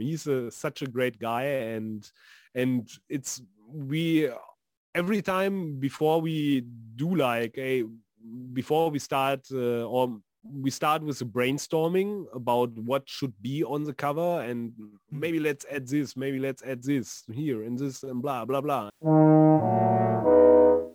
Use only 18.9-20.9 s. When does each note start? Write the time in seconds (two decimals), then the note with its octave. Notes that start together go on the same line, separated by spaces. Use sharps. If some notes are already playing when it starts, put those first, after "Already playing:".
19.04 D#3
19.58 A#2 F#3 A3
20.22 E2 D#4 B4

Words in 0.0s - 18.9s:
He's a, such a great guy, and and it's we every time before we do like a before we start uh, or we start with a brainstorming about what should be on the cover and maybe let's add this maybe let's add this here and this and blah blah blah